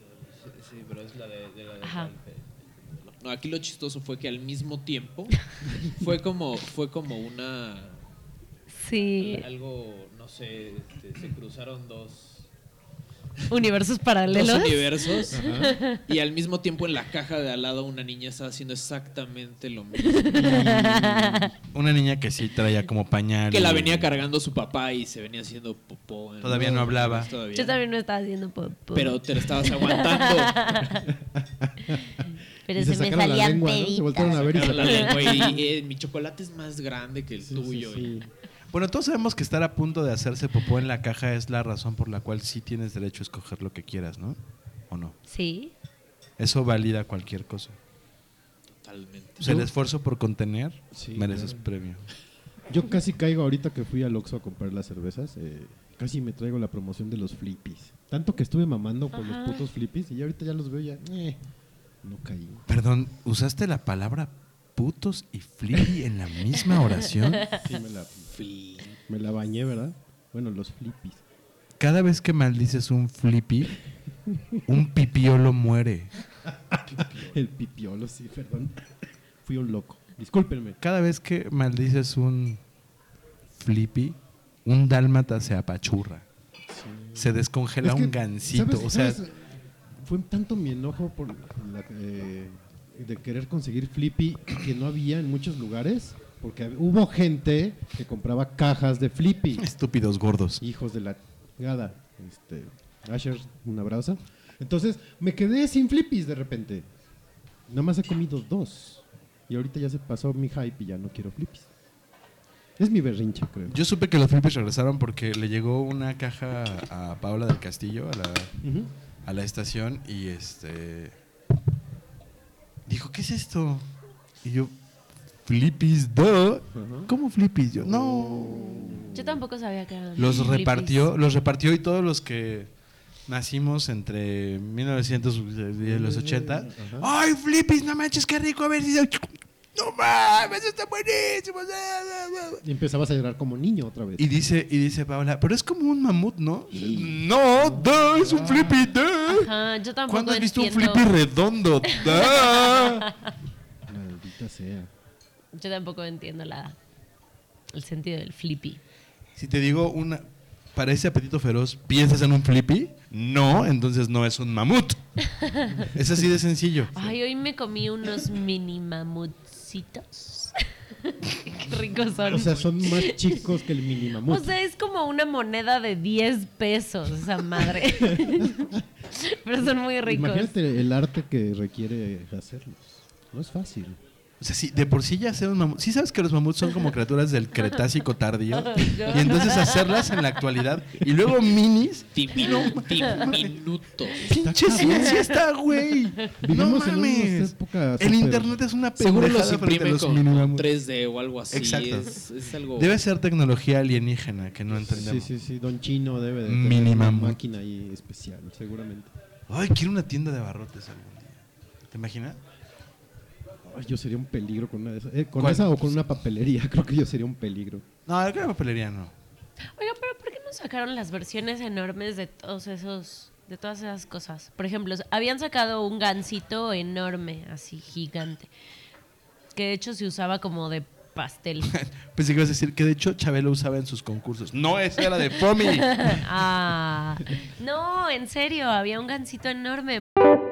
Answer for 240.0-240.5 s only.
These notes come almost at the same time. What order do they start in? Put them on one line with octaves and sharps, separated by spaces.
G4 B4 D4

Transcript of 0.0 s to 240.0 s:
Sí, pero es la de, de la de Ajá. Ralph. No, aquí lo chistoso fue que al mismo tiempo fue como fue como una Sí. algo no sé, este, se cruzaron dos Universos dos paralelos. universos y al mismo tiempo en la caja de al lado una niña estaba haciendo exactamente lo mismo Una niña que sí traía como pañal. que la venía cargando su papá y se venía haciendo popó Todavía no hablaba. Todavía. Yo también no estaba haciendo popó. pero te la estabas aguantando Pero Y se, se me sacaron la salían lengua, ¿no? Se voltearon a ver y Sacaron la sacaron- lengua y, eh, mi chocolate es más grande que el Sí, tuyo sí, sí. Bueno, todos sabemos que estar a punto de hacerse popó en la caja es la razón por la cual sí tienes derecho a escoger lo que quieras, ¿no? ¿O no? Sí. Eso valida cualquier cosa. totalmente O sea, el esfuerzo por contener Sí, mereces claro. premio. Yo casi caigo ahorita que fui al Oxxo a comprar las cervezas. eh, casi me traigo la promoción de los flippies. Tanto que estuve mamando por Ajá. los putos flippies y ya ahorita ya los veo ya. eh, no caí. Perdón, ¿usaste la palabra putos y flippy en la misma oración? Sí, me la, me la bañé, ¿verdad? Bueno, los flippies. Cada vez que maldices un flippy, un pipiolo muere. El pipiolo, sí, perdón. Fui un loco. Discúlpenme. Cada vez que maldices un flippy, un dálmata se apachurra. Se descongela Es que, un gansito. ¿sabes- o sea, sabes? fue tanto mi enojo por la- eh, de querer conseguir Flippy que no había en muchos lugares. Porque hubo gente que compraba cajas de Flippy. estúpidos gordos. Hijos de la chingada. Este, Asher, un abrazo. Entonces me quedé sin Flippies de repente. Nada más he comido dos. Y ahorita ya se pasó mi hype y ya no quiero flippies. Es mi berrinche, creo. Yo supe que los flippies regresaron porque le llegó una caja a Paola del Castillo, a la, a la estación, y este. Dijo, ¿qué es esto? Y yo, flippies, duh. ¿Cómo flippies? Yo, no. Yo tampoco sabía que eran Los flippies. repartió, los repartió y todos los que nacimos entre 1900 y los 80. ¡Ay, flippies! No manches, qué rico! A ver si. ¡No mames! ¡Está buenísimo! Y empezabas a llorar como niño otra vez. Y dice, y dice Paola, pero es como un mamut, ¿no? No, duh, es un flippy, duh. Ajá, yo tampoco ¿Cuándo has visto un flippy redondo? Duh. Maldita sea. Yo tampoco entiendo la, el sentido del flippy. Si te digo una, para ese apetito feroz, ¿piensas en un flippy? No, entonces no es un mamut. Es así de sencillo. Ay, hoy me comí unos mini mamutcitos. Qué ricos son. O sea, son más chicos que el mini mamut. O sea, es como una moneda de 10 pesos esa madre. Pero son muy ricos. Imagínate el arte que requiere hacerlos. No es fácil. O sea, si de por sí ya ser un mamut. Sí sabes que los mamuts son como criaturas del Cretácico tardío. Y entonces hacerlas en la actualidad. Y luego minis. Diminutos. Pinche ciencia está, güey. No mames. época El internet es una Seguro los imprimen los con mini mamuts. 3D o algo así. Exacto. Es, es algo. Debe ser tecnología alienígena que no entendemos. Sí, sí, sí. Don Chino debe de Mini tener una máquina ahí especial, seguramente. Ay, quiero una tienda de abarrotes algún día. ¿Te imaginas? Ay, yo sería un peligro con una de esas. Eh, ¿Con ¿Cuál? esa o con una papelería? Creo que yo sería un peligro. No, creo que papelería no. Oiga, pero ¿por qué no sacaron las versiones enormes de todos esos, de todas esas cosas? Por ejemplo, habían sacado un gansito enorme, así gigante, que de hecho se usaba como de pastel. Pensé que ibas a decir que de hecho Chabelo usaba en sus concursos. No, esa era de Pomi. ah, no, en serio, había un gansito enorme.